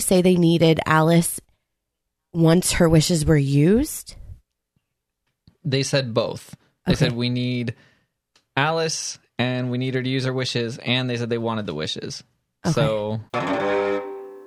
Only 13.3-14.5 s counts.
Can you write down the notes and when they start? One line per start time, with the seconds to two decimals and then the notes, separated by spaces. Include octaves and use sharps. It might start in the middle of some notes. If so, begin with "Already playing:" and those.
13.34 A#2
13.40 F2
13.47 F#2
13.53 A2
13.60 G2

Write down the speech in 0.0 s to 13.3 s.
say they needed Alice once her wishes were used? They said both. They Okay. said we need Alice and we need her to use her wishes, and they said they wanted the wishes. So